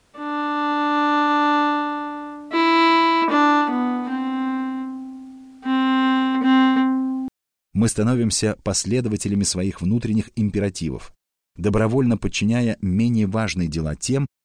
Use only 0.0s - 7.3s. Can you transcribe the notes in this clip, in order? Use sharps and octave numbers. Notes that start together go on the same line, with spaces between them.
D4
E4
D4
B3
C4
C4
C4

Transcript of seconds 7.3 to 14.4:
Мы становимся последователями своих внутренних императивов, добровольно подчиняя менее важные дела тем,